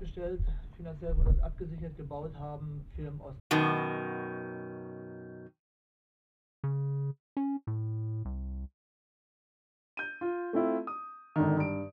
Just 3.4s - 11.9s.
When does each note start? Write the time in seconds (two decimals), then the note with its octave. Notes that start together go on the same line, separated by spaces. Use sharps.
3.51 F#2 B2 D#3
6.64 C#3
7.37 C#4
7.67 A2
8.25 C2
9.97 G6 D#7
10.21 F4
10.53 A3 C4 E4 F4
10.87 D#6
11.36 G#1 D3 D#3
11.57 G2 D7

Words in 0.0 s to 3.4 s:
gestellt. Finanziell wurde das abgesichert, gebaut haben Firmen aus